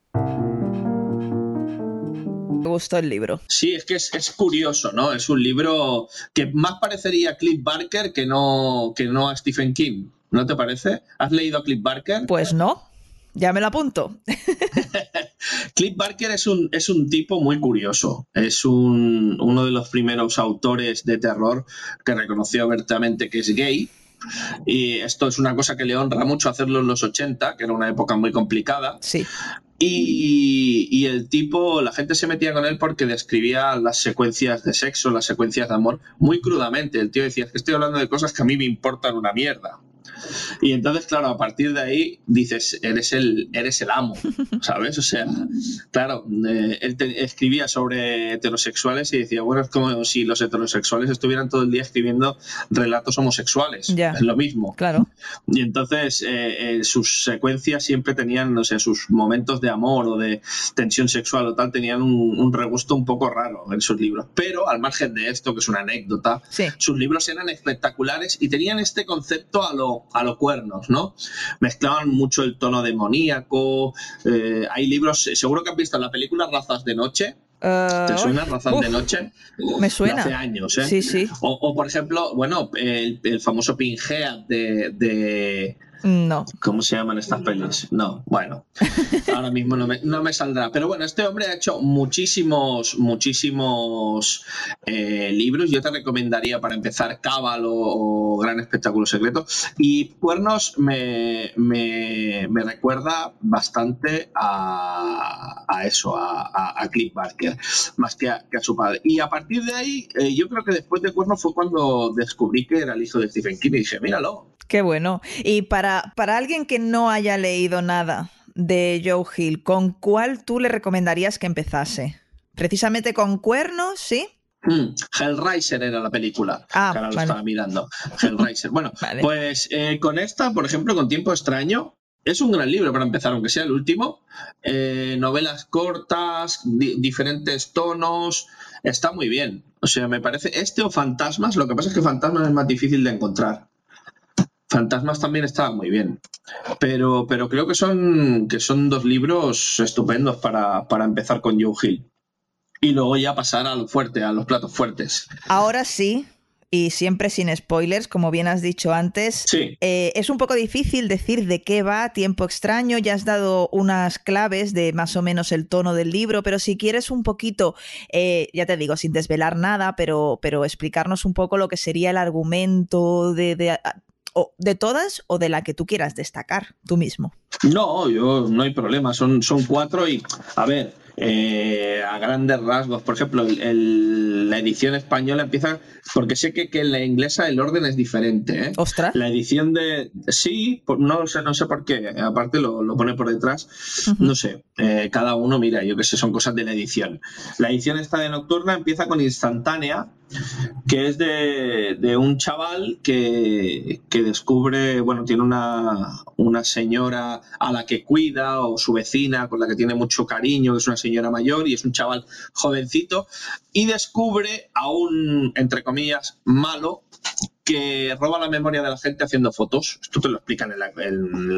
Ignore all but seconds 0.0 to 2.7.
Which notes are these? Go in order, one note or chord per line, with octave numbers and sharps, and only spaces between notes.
C2
A#2
G3
A#3
A#2
A#2
D#4
A3
D#3
G3
D3